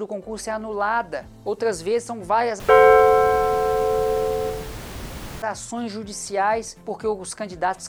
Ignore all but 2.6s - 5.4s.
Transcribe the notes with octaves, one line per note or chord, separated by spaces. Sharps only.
A4 C5 F#5 C6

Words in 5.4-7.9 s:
ações judiciais porque os candidatos